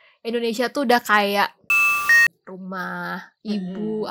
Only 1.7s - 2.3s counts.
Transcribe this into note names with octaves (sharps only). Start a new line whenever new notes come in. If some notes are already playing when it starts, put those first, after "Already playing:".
Already playing: D6 F6 E7
A#6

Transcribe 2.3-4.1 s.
rumah, ibu, Mm-mm.